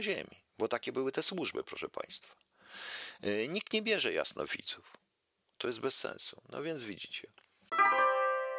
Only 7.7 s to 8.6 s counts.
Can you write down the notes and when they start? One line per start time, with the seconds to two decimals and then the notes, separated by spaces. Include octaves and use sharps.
7.72 E5
7.78 G4
7.85 B5
7.92 C5
7.98 D5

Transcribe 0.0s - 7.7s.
ziemi, bo takie były te służby, proszę Państwa. E, nikt nie bierze jasnowidzów. To jest bez sensu. No więc widzicie.